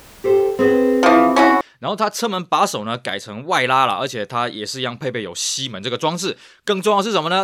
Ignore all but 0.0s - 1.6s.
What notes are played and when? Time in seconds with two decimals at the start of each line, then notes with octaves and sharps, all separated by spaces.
0.24 G4 A4 C5
0.59 C4 G#4 B4
1.03 E3 F3
1.36 C#4 E4 F#4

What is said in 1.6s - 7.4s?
然后它车门把手呢改成外拉了，而且它也是一样配备有吸门这个装置。更重要的是什么呢？